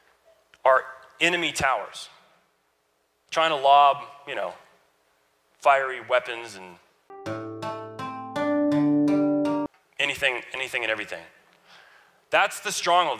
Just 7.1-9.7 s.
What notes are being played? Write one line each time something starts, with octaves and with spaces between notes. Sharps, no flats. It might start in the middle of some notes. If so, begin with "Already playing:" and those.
Already playing: G4
A2
A3
C4
D4
D3
G3
A#3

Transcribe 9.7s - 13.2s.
anything, anything and everything. That's the stronghold.